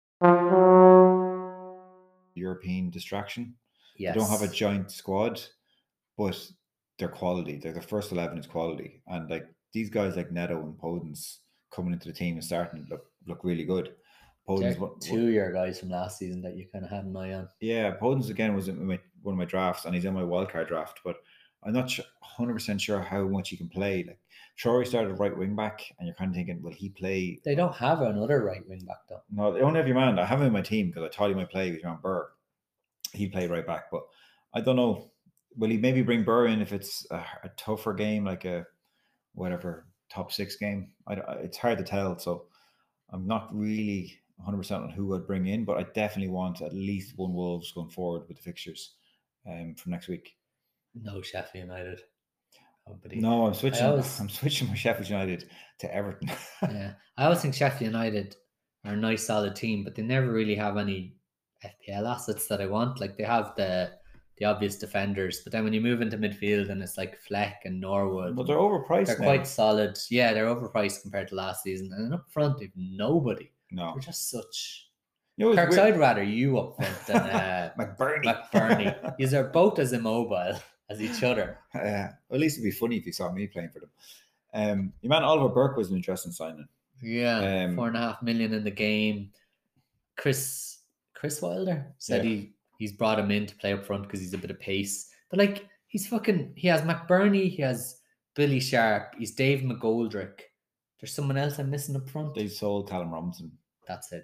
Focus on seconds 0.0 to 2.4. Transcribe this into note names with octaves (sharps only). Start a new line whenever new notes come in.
F3
F#3